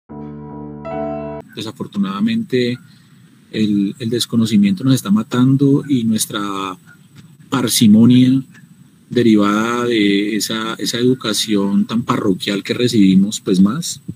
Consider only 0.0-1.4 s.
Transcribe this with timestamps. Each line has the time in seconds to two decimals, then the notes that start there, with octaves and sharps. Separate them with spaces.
0.09 D2 D3
0.49 D2 D3
0.85 E5
0.90 D2 D3 F#5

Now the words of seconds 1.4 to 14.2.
Desafortunadamente, el, desconocimiento nos está matando y nuestra parsimonia derivada de esa, esa educación tan parroquial que recibimos, pues más,